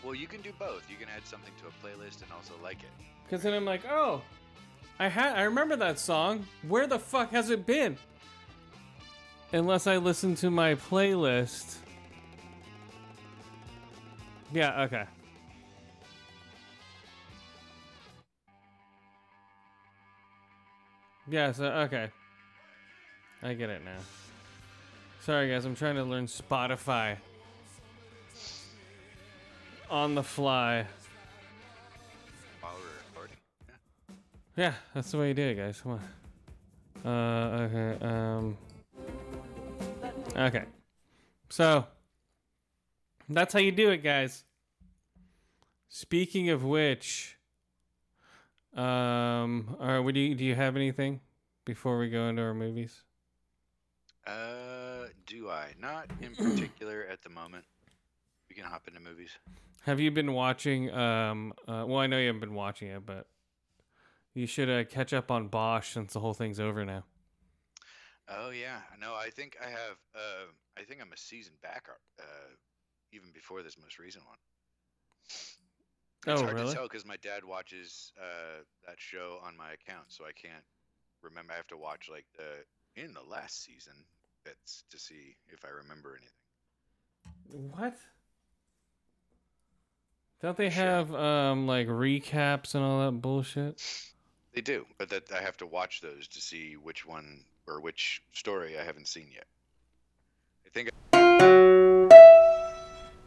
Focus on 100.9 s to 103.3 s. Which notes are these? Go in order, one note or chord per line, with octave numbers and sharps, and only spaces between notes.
F4
F#3
E5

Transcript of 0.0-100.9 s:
well, you can do both. You can add something to a playlist and also like it. Because then I'm like, oh, I had, I remember that song. Where the fuck has it been? Unless I listen to my playlist. Yeah. Okay. Yeah. So okay. I get it now. Sorry, guys. I'm trying to learn Spotify on the fly. While we're recording. Yeah. Yeah, that's the way you do it, guys. Come on. Uh, okay. Um. Okay. So that's how you do it, guys. Speaking of which, um, all right. Would you do you have anything before we go into our movies? Uh, do I? Not in particular at the moment. We can hop into movies. Have you been watching? Um. Uh, well, I know you haven't been watching it, but you should uh, catch up on Bosch since the whole thing's over now. Oh yeah, no, I think I have. Uh, I think I'm a season back, uh, even before this most recent one. It's Oh, hard really? to tell because my dad watches uh, that show on my account, so I can't remember. I have to watch like the in the last season bits to see if I remember anything. What? Don't they have um like recaps and all that bullshit? They do, but that I have to watch those to see which one or which story I haven't seen yet. I think